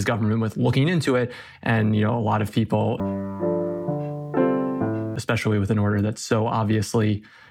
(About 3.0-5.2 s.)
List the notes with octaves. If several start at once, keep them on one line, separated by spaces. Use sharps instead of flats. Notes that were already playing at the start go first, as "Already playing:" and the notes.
Already playing: G2
F3 D4 A4
D3
G3 C4 F4 A4
A2